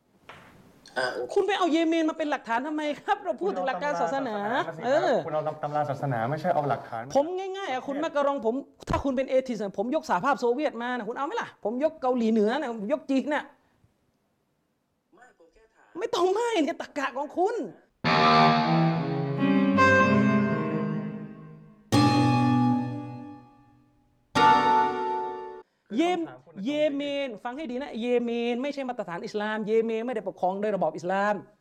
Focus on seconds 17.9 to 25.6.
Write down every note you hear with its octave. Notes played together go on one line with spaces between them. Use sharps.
D#2
E3
C#3
G3 C4 C#4
G2 G3 C5
C3 G#3 A3
D#3
B2 D4 G#5
D4 F#4 A4 A#4 A#5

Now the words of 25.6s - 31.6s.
เยมเยเมน ฟังให้ดีนะ เยเมน ไม่ใช่มาตรฐานอิสลาม เยเมนไม่ได้ปกครองโดยระบอบอิสลาม